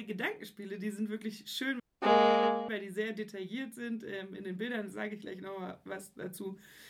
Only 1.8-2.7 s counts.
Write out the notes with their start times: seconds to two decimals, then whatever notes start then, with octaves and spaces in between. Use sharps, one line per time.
2.03 G#3 A#3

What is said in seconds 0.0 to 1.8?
Gedankenspiele, die sind wirklich schön,